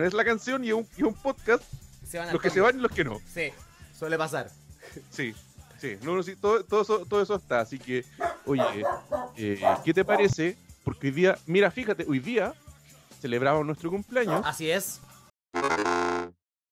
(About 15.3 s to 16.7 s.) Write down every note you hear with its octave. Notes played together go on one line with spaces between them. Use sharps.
F2
C#3
E2
G#2
F2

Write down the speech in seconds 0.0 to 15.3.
es la canción y es un, y un podcast, Se van al los que se van y los que no. Sí, suele pasar. Sí, sí, no, no, sí, todo, todo, eso, todo eso está. Así que, oye, eh, ¿qué te parece? Porque hoy día, mira, fíjate, hoy día celebramos nuestro cumpleaños, Así es.